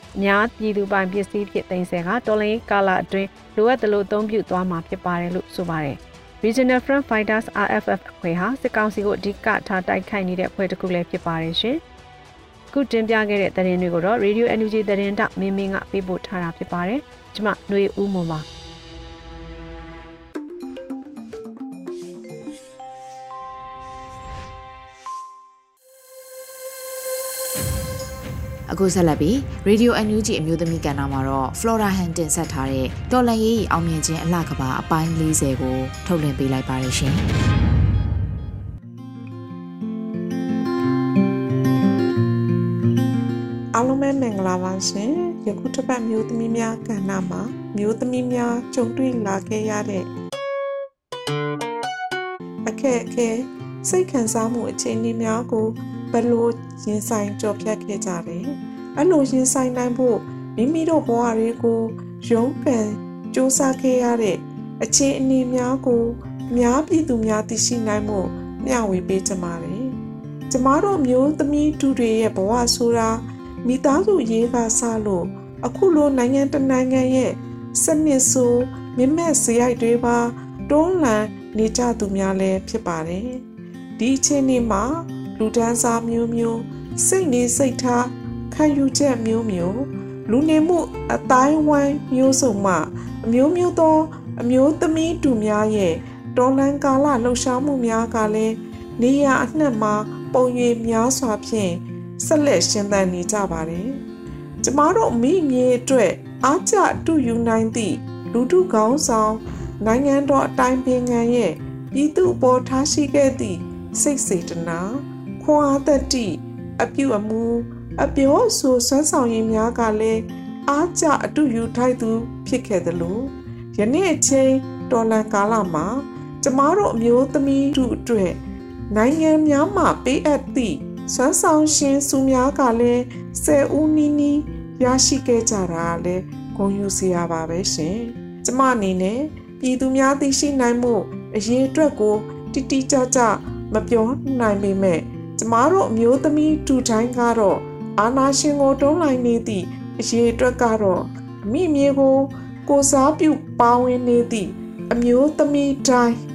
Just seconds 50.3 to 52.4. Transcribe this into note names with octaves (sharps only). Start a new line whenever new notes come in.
C#5
B4
D3
A#3
F#5
F#4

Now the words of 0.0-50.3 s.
အများပြည်သူပိုင်ပစ္စည်းဖြစ်တင်ဆဲကတော်လိုင်းကာလာအတွင်းလိုအပ်သလိုအသုံးပြုသွားမှာဖြစ်ပါတယ်လို့ဆိုပါတယ်။ Regional Front Fighters RFF အဖွဲ့ဟာစစ်ကောင်စီကိုအဓိကထားတိုက်ခိုက်နေတဲ့အဖွဲ့တစ်ခုလည်းဖြစ်ပါတယ်ရှင်။ ခုတင်ပြခဲ့တဲ့သတင်းတွေကိုတော့ Radio NUG သတင်းတောက်မင်းမင်းကပေးပို့ထားတာဖြစ်ပါတယ်။ ကျွန်မຫນွေဦးမွန်ပါ။အခုဆက်လက်ပြီး Radio NUG အမျိုးသမီးကဏ္ဍမှာတော့ Flora Han တင်ဆက်ထားတဲ့တော်လန်ရေးအောင်မြင်ခြင်းအလှကဘာအပိုင်း40ကိုထုတ်လွှင့်ပေးလိုက်ပါရရှင်။ အားလုံးပဲမင်္ဂလာပါရှင်။ယခုတစ်ပတ်မျိုးသမီးများကဏ္ဍမှာမျိုးသမီးများကြုံတွေ့လာခဲ့ရတဲ့